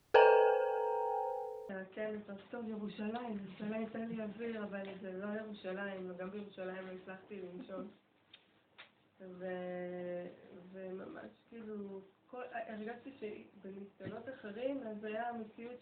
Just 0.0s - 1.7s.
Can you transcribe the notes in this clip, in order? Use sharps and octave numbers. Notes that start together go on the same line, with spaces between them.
A4 B4 C5 G5 G#5 A#5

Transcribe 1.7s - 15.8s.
הכנס, אז טוב, ירושלים, ירושלים תן לי אוויר, אבל זה לא ירושלים, וגם בירושלים לא הצלחתי לנשום. וממש כאילו, הרגשתי שבניסיונות אחרים, אז היה המציאות